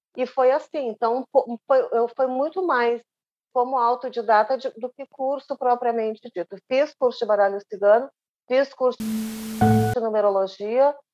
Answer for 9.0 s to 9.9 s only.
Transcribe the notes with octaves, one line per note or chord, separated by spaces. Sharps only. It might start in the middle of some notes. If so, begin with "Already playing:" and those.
Already playing: A3
A2 A3 F#5